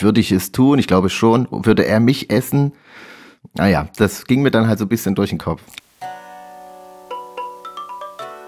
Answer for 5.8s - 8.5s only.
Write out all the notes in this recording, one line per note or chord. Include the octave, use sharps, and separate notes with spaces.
F#3 B3 D4 F#5
B4 B5
B4 B5
E6
D6
B5
D5 D6
A3 D4 F#4 B4 E5 E6
E6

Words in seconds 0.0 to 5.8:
Würde ich es tun? Ich glaube schon. Würde er mich essen? Naja, das ging mir dann halt so ein bisschen durch den Kopf.